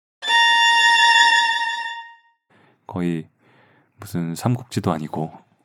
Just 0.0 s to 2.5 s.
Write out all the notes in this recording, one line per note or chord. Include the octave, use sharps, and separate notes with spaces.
A#5 A6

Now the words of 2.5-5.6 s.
거의 무슨 삼국지도 아니고